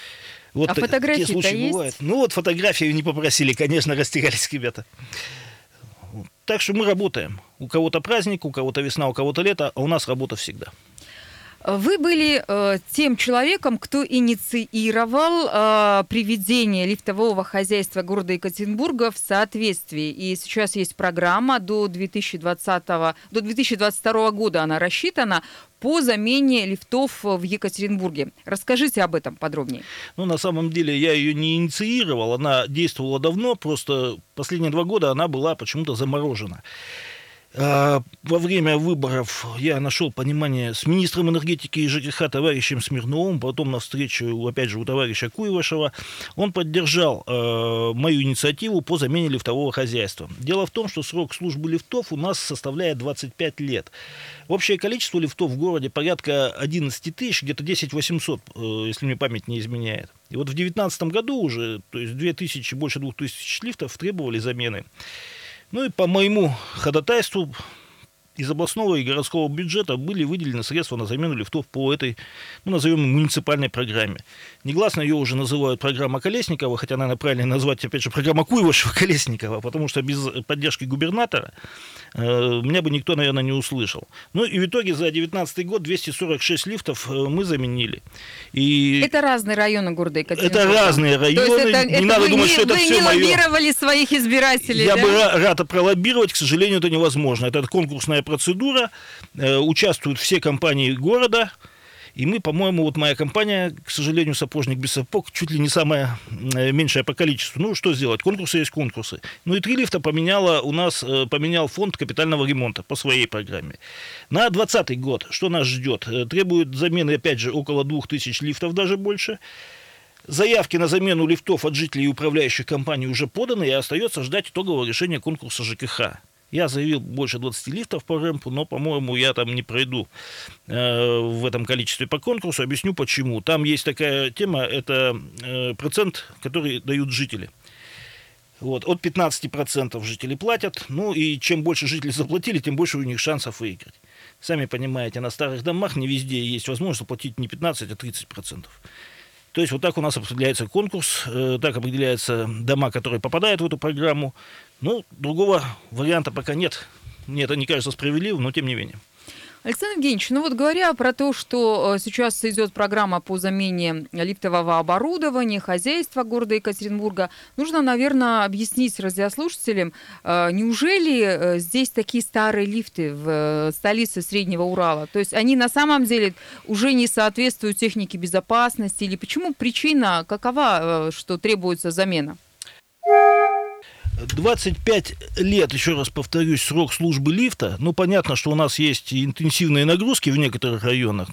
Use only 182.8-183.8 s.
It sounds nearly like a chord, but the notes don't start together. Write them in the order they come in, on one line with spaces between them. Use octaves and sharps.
F5 G#4 G5